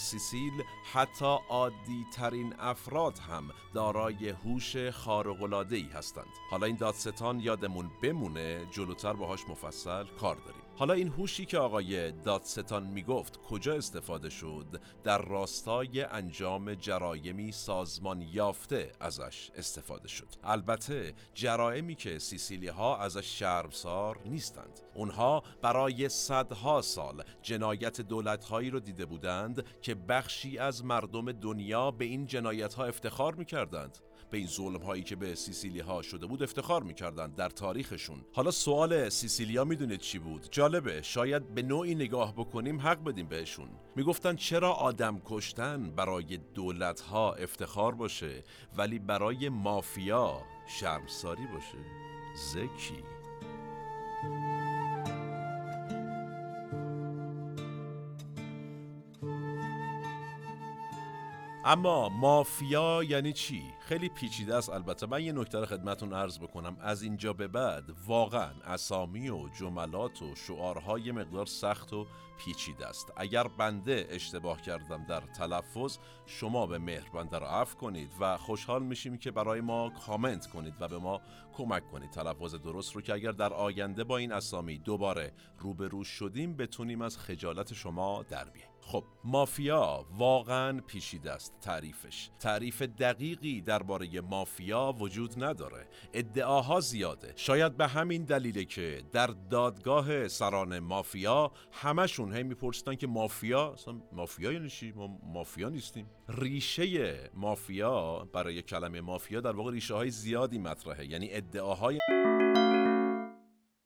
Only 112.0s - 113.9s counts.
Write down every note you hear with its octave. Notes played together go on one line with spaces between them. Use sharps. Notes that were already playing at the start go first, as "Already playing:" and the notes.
Already playing: E5
C#4 F#4
A3
C#4 F#4
A3 F5
C#4 F#4
A3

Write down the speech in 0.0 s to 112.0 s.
سیسیل حتی عادی ترین افراد هم دارای هوش خارق ای هستند. حالا این دادستان یادمون بمونه جلوتر باهاش مفصل کار داریم. حالا این هوشی که آقای دادستان می‌گفت کجا استفاده شد؟ در راستای انجام جرایمی سازمان یافته ازش استفاده شد. البته جرایمی که سیسیلی ها ازش شرمسار نیستند. اونها برای صدها سال جنایت دولت هایی رو دیده بودند که بخشی از مردم دنیا به این جنایت ها افتخار می‌کردند. به این ظلم هایی که به سیسیلی ها شده بود افتخار می‌کردند در تاریخشون. حالا سوال سیسیلیا می‌دونید چی بود؟ جالبه شاید به نوعی نگاه بکنیم حق بدیم بهشون. می‌گفتن چرا آدم کشتن برای دولت ها افتخار باشه ولی برای مافیا شرمساری باشه. زکی. اما مافیا یعنی چی؟ خیلی پیچیده است البته. من یه نکته رو خدمتون عرض بکنم. از اینجا به بعد واقعا اسامی و جملات و شعارهای مقدار سخت و پیچیده است. اگر بنده اشتباه کردم در تلفظ شما به مهر بنده را عفو کنید و خوشحال میشیم که برای ما کامنت کنید و به ما کمک کنید. تلفظ درست رو که اگر در آینده با این اسامی دوباره روبرو شدیم بتونیم از خجالت شما در بیاییم. خب مافیا واقعا پیچیده است تعریفش. تعریف دقیقی درباره مافیا وجود نداره. ادعاها زیاده. شاید به همین دلیله که در دادگاه سران مافیا همشون هی میپرسیدن که مافیا؟ مافیا یعنی ما مافیا نیستیم. ریشه مافیا برای کلمه مافیا در واقع ریشه های زیادی مطرحه. یعنی ادعاهای